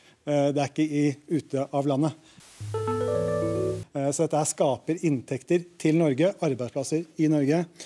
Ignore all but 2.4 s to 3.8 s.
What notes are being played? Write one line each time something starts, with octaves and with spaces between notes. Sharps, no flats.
G#2
A4
B3 A4
B4
D5
E3 C#5
D5
G#2 E4
F#4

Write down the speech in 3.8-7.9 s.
Så dette skaper inntekter til Norge, arbeidsplasser i Norge.